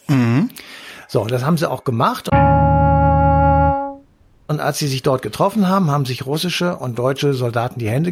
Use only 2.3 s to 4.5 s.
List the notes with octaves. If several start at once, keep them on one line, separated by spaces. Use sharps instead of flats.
D#2 A2 D3 C#4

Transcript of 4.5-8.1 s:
Und als sie sich dort getroffen haben, haben sich russische und deutsche Soldaten die Hände